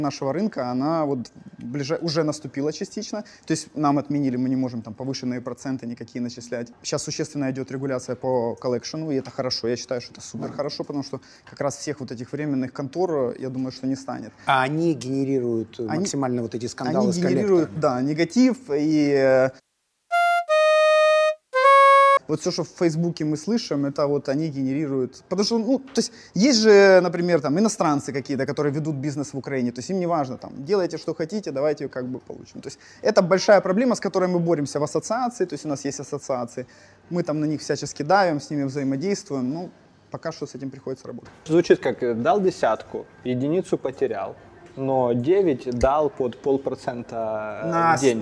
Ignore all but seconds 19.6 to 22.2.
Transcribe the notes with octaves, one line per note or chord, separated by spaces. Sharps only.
F5
D#5
C5
C#5